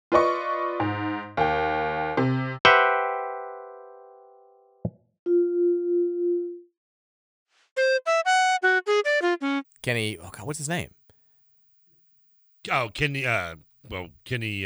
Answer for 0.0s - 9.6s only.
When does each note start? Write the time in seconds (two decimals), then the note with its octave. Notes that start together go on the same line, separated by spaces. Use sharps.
0.12 F4 B4 D5 D#5 C#6
0.80 G#2
1.37 D#2 G5
2.17 C3
2.65 G4 B4 C5 E5 F#5 G5
5.26 F4
7.77 C5
8.06 E5
8.25 F#5
8.62 F#4
8.87 G#4
9.05 D5
9.22 F4
9.41 C#4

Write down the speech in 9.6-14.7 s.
Kenny. Oh God, what's his name? Oh, Kenny. Uh, well, Kenny.